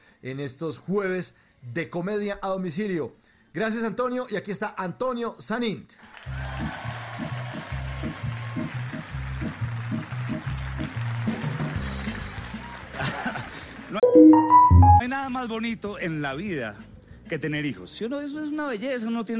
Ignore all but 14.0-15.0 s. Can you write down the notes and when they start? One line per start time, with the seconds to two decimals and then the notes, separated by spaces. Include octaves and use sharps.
14.03 B4
14.15 D#4
14.33 A#5
14.50 B5
14.71 F2
14.82 G#5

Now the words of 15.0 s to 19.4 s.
hay nada más bonito en la vida que tener hijos. ¿Sí o no? Eso es una belleza, uno tiene